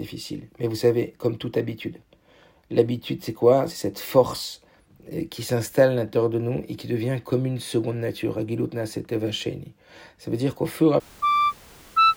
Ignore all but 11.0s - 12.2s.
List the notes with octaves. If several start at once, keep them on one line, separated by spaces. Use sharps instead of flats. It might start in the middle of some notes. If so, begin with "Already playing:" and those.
D6
E6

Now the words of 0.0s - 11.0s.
difficile. Mais vous savez, comme toute habitude, l'habitude c'est quoi? C'est cette force euh, qui s'installe à l'intérieur de nous et qui devient comme une seconde nature. Ça veut dire qu'au fur et à